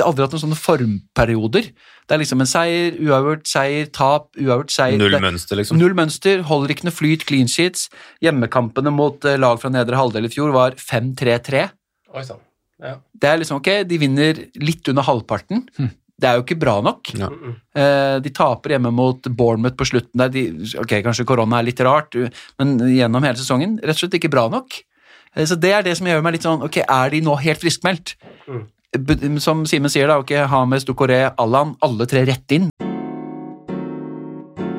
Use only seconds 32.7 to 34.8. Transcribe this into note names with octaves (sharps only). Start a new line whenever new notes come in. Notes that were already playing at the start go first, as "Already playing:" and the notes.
D#3 F#3 A3 C4 F4
D#3 F#3 A3 C4 F4
D#3 F#3 A3 C4 F4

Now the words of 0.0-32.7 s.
De har aldri hatt noen sånne formperioder. Det er liksom en seier, uavgjort, seier, tap, uavgjort, seier. Null mønster, liksom. Null mønster, holder ikke noe flyt, clean sheets. Hjemmekampene mot eh, lag fra nedre halvdel i fjor var 5-3-3. Oi sann. Ja. Det er liksom ok, de vinner litt under halvparten. Det er jo ikke bra nok. Ja. Eh, De taper hjemme mot Bournemouth på slutten der. De, ok, kanskje korona er litt rart, men gjennom hele sesongen rett og slett ikke bra nok. Eh, Så det er det som gjør meg litt sånn Ok, er de nå helt friskmeldt? Mm Som Simen sier, da, ok, Hames, Ducoré, Allan, alle tre rett inn.